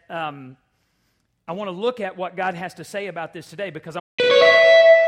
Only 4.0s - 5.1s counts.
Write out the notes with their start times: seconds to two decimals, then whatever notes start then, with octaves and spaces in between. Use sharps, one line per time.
4.20 B4
4.31 C#5
4.42 E5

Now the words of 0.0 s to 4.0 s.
Um, I want to look at what God has to say about this today because I